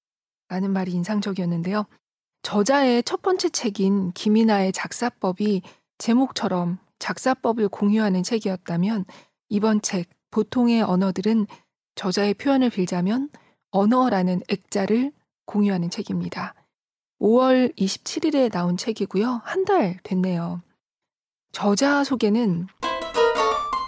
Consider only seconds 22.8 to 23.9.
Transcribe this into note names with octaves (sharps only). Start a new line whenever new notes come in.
E4 C5
E5
A#4 B4 D#5 E5
A4 C#5 D#5 F5
D6
C6